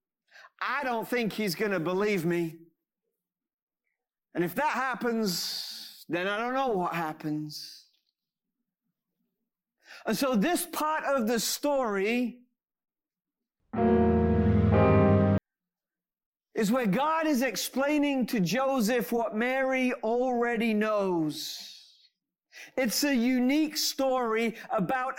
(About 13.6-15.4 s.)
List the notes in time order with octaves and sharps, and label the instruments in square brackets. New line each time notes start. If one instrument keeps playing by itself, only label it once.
[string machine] E2 E3 [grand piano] A2 F#3 A#3
[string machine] G#2 G#3
[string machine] G2 G3 [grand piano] D#3 G#3 C4 D#4 G4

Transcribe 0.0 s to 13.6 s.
I don't think he's going to believe me. And if that happens, then I don't know what happens. And so this part of the story